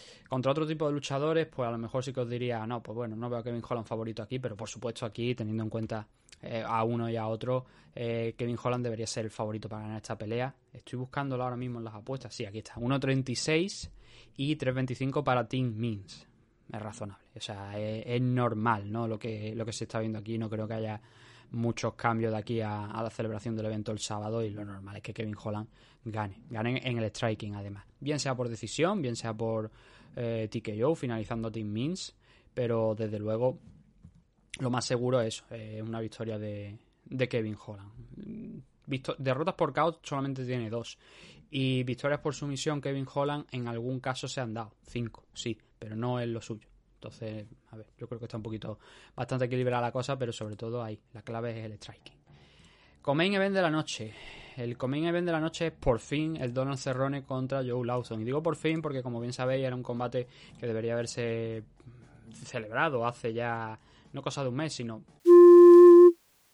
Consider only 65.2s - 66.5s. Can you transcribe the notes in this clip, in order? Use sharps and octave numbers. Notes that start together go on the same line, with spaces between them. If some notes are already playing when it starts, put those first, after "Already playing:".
F4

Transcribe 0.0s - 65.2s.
Contra otro tipo de luchadores, pues a lo mejor sí que os diría, no, pues bueno, no veo a Kevin Holland favorito aquí, pero por supuesto aquí, teniendo en cuenta eh, a uno y a otro, eh, Kevin Holland debería ser el favorito para ganar esta pelea. Estoy buscándolo ahora mismo en las apuestas. Sí, aquí está. 1.36 y 3.25 para Team Means. Es razonable. O sea, es, normal, ¿no? Lo que, lo que se está viendo aquí. No creo que haya muchos cambios de aquí a, a la celebración del evento el sábado y lo normal es que Kevin Holland gane. Gane en el striking además. Bien sea por decisión, bien sea por eh, TKO, finalizando Team Means. Pero desde luego lo más seguro es eh, una victoria de, de Kevin Holland. Derrotas por KO solamente tiene dos. Y victorias por sumisión, Kevin Holland en algún caso se han dado. Cinco, sí, pero no es lo suyo. Entonces, a ver, yo creo que está un poquito bastante equilibrada la cosa, pero sobre todo ahí. La clave es el striking. Comain Event de la noche. El Comain Event de la noche es por fin el Donald Cerrone contra Joe Lawson. Y digo por fin porque, como bien sabéis, era un combate que debería haberse celebrado hace ya, no cosa de un mes, sino